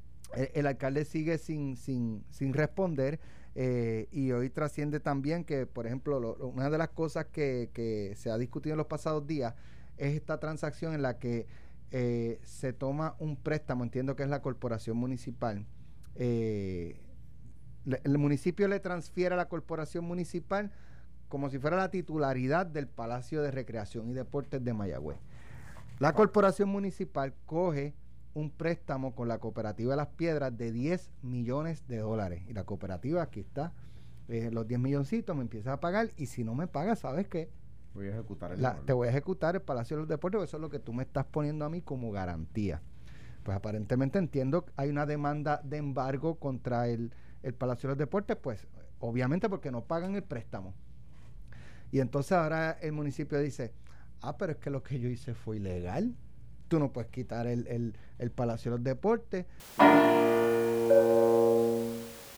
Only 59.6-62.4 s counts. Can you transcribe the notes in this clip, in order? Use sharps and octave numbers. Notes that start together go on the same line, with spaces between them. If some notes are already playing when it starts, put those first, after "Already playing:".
A1 A#2 D4 A#4 E5 F#5 B5
C#5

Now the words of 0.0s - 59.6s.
el, el alcalde sigue sin, sin, sin responder eh, y hoy trasciende también que, por ejemplo, lo- una de las cosas que, que se ha discutido en los pasados días es esta transacción en la que eh, se toma un préstamo, entiendo que es la corporación municipal. eh, le- el municipio le transfiere a la corporación municipal como si fuera la titularidad del Palacio de Recreación y Deportes de Mayagüez. La corporación municipal coge un préstamo con la cooperativa de las piedras de 10 millones de dólares. Y la cooperativa, aquí está, eh, los 10 milloncitos, me empieza a pagar y si no me pagas, ¿sabes qué? Voy a ejecutar el La- te voy a ejecutar el Palacio de los Deportes, porque eso es lo que tú me estás poniendo a mí como garantía. pues aparentemente entiendo que hay una demanda de embargo contra el, el Palacio de los Deportes, pues obviamente porque no pagan el préstamo. Y entonces ahora el municipio dice, ah, pero es que lo que yo hice fue ilegal. Tú no puedes quitar el, el, el Palacio de los Deportes